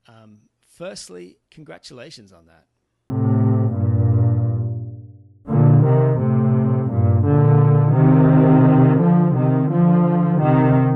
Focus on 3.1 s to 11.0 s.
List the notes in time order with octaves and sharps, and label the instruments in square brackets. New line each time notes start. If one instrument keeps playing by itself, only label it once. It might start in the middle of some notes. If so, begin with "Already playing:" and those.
Already playing: [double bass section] A2 C3
G2 A#2
A#2 D3
C3 D#3
A2 C3
G2 A#2
A#2 D3
C3 D#3
D3 F3
C3 D#3
D3 F3
C3 D#3